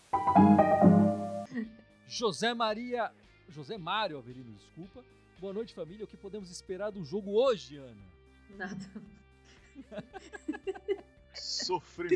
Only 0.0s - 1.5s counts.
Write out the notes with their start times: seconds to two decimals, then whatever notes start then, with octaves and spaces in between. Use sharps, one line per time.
0.13 G5 B5
0.27 B5
0.35 G2 D#3 G#3 F5 G#5
0.58 D#5 G5
0.71 D#5
0.81 G#2 F3 G#3 D5 F5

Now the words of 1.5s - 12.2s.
José Maria. José Mário Averino, desculpa. Boa noite, família. O que podemos esperar do jogo hoje, Ana? Nada. Sofrimento.